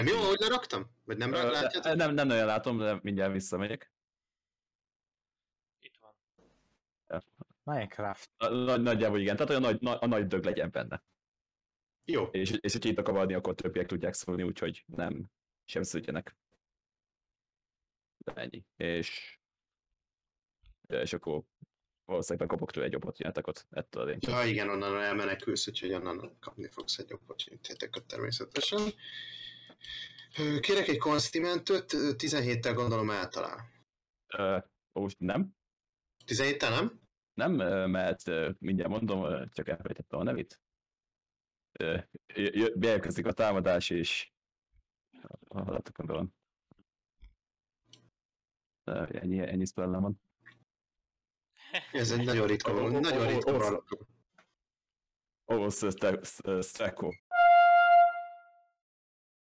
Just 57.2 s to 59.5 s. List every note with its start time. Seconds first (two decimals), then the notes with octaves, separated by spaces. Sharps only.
57.34 F5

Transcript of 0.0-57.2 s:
nagy... jó, hogy leraktam? Vagy nem látjátok? nem, nem nagyon látom, de mindjárt visszamegyek. Itt van. Minecraft. A- Nagy, nagyjából igen, tehát olyan nagy, na, a nagy dög legyen benne. Jó. És, és hogyha itt akar maradni, akkor többiek tudják szólni, úgyhogy nem sebződjenek. De ennyi. És, és akkor valószínűleg kapok tőle egy opportunitákat ettől a lénytől. Ja, igen, onnan elmenekülsz, úgyhogy onnan kapni fogsz egy opportunitátokat természetesen. Kérek egy konstimentöt, 17-tel gondolom általán. Ö, Ó, nem? 17-tel nem? Nem, mert mindjárt mondom, csak elfelejtettem a nevét. Beérkezik a támadás, és gondolom. Ö, Ennyi, ennyi spellem van. Ez egy nagyon ritka, ó, nagyon ritka. Ovosz Streko,